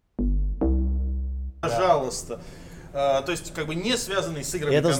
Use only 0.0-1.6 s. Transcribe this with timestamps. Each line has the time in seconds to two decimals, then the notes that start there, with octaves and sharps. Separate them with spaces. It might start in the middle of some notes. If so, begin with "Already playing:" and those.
0.19 G1
0.61 C2